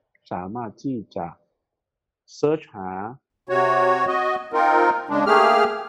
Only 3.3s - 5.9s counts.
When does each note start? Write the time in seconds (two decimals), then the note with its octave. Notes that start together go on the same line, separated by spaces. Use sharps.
3.49 C3 F#4 C#5
4.07 F#4 D#5
4.53 C4 D#4 F4 A#4
5.09 C#3 G#3 D4
5.26 A3 A#3 G4 G#4 F6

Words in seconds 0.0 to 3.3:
สามารถที่จะเซิร์ชหา